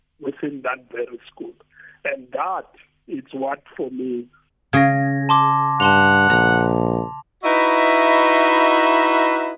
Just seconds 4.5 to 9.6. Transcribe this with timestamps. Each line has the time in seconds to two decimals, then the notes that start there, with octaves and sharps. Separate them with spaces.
4.73 C#3 G#4 G#6 A#6
5.29 A5 C6 D6
5.80 G2 F#5 A5 C6 F7
6.30 A#1 A#5
7.43 D#4 E4 F#4 B4 D#5 E5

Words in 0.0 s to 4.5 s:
within that very school. And that is what for me